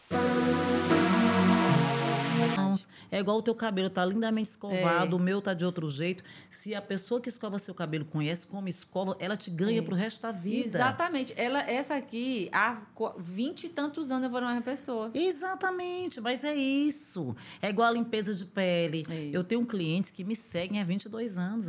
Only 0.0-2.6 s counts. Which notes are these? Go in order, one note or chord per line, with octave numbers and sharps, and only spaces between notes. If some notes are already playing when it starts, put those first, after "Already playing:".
F#2 E3 B3
G2 F#3 A#3 E4
C#3 E3 A#3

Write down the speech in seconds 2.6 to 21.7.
mãos. É igual o teu cabelo tá lindamente escovado, é. o meu tá de outro jeito. Se a pessoa que escova seu cabelo conhece como escova, ela te ganha é. pro resto da vida. Exatamente. Ela, essa aqui, há vinte e tantos anos eu vou numa pessoa. Exatamente. Gente, mas é isso. É igual a limpeza de pele. É. Eu tenho clientes que me seguem há 22 anos.